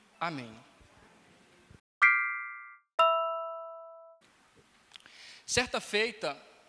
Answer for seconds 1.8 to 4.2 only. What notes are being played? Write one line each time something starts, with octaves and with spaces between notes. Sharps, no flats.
D6 F6 G6 B6 C7 D7
E5 B5 E6 F7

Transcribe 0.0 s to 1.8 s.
Amém.